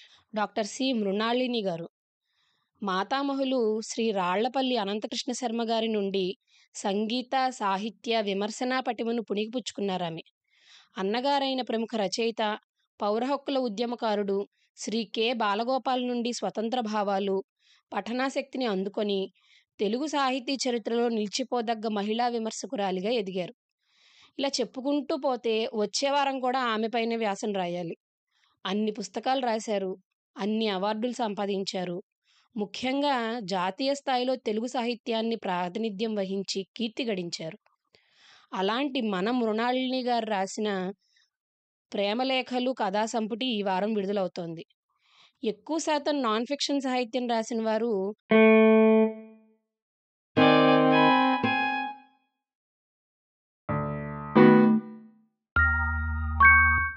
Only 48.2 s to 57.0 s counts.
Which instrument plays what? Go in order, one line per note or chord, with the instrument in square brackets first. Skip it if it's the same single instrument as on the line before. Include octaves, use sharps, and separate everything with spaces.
[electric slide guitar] A3
[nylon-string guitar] D#3 [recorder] C4 [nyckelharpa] D5 G#5
[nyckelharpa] G#5 B5
[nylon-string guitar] C4 [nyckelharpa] G#5
[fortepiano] D2
[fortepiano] D#3 B3 F#4 [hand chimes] A3
[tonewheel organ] D#2 [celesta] F6 A#6
[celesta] C#6 G6 C#7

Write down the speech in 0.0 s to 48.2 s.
డాక్టర్ సి. మృణాళిని గారు. మాతామహులు శ్రీ రాళ్ళపల్లి అనంతకృష్ణ శర్మ గారి నుండి సంగీత సాహిత్య విమర్శనా పటిమను పుణికిపుచ్చుకున్నారామె అన్నగారైన ప్రముఖ రచయిత పౌర హక్కుల ఉద్యమకారుడు శ్రీ కె. బాలగోపాల్ నుండి స్వతంత్ర భావాలు పఠనాశక్తిని అందుకొని తెలుగు సాహితీ చరిత్రలో నిలిచిపోదగ్గ మహిళా విమర్శకురాలిగా ఎదిగారు. ఇలా చెప్పుకుంటూ పోతే వచ్చే వారం కూడా ఆమెపైనే వ్యాసం రాయాలి. అన్ని పుస్తకాలు రాశారు అన్ని అవార్డులు సంపాదించారు. ముఖ్యంగా జాతీయ స్థాయిలో తెలుగు సాహిత్యాన్ని ప్రాతినిధ్యం వహించి కీర్తి గడించారు. అలాంటి మన మృణాళిని గారు రాసిన ప్రేమలేఖలు కథా సంపుటి ఈ వారం విడుదలవుతోంది. ఎక్కువ శాతం నాన్ ఫిక్షన్ సాహిత్యం రాసిన వారు